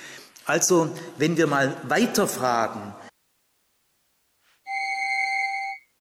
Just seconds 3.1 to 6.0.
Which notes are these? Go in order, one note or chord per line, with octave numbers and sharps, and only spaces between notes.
G5 C7 C#7